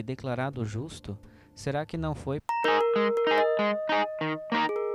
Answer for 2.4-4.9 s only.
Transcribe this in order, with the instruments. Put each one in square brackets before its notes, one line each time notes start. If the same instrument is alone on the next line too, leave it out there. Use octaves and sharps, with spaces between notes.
[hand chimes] A#5
[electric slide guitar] D#4 G#4 [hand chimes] A#4
[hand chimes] A#4
[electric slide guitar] G#3
[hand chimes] A#4
[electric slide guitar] D#4 G#4
[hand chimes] D#5
[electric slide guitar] G#3
D#4 G#4
D#3
A#3 D#4 A#4
[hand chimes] G#4
A#4